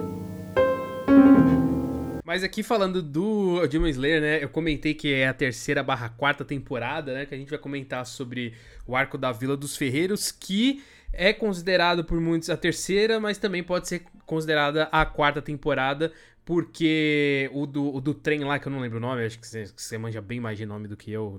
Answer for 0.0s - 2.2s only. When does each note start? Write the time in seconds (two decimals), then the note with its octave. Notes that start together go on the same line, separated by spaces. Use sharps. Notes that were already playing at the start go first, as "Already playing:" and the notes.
Already playing: G#1 F#2 D#3 A4
0.57 C5
1.08 C#4
1.17 C4
1.25 C#4
1.34 E1 D#2 C#3 E3 C4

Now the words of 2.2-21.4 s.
Mas aqui falando do Demon Slayer, né? Eu comentei que é a terceira barra quarta temporada, né? Que a gente vai comentar sobre o arco da Vila dos Ferreiros, que é considerado por muitos a terceira, mas também pode ser considerada a quarta temporada, porque o do, o do trem lá, que eu não lembro o nome, acho que você, que você manja bem mais de nome do que eu.